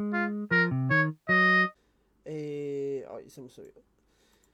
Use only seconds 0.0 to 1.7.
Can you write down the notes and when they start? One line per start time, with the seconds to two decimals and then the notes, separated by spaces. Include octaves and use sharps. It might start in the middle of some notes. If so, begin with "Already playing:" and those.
Already playing: G#3
0.13 F4
0.51 F3 A#4
0.71 C3
0.90 D#3 C#5
1.29 F#3 D#5